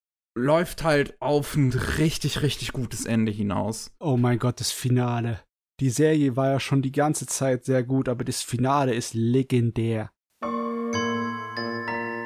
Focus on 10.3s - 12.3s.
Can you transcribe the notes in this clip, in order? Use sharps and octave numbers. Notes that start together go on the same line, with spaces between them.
A#3 D5 C6 C#6
A2 C6 G#6 C#7
A#2 A6
A#2 A#5 B6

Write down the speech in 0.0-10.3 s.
läuft halt auf ein richtig, richtig gutes Ende hinaus. Oh mein Gott, das Finale. Die Serie war ja schon die ganze Zeit sehr gut, aber das Finale ist legendär.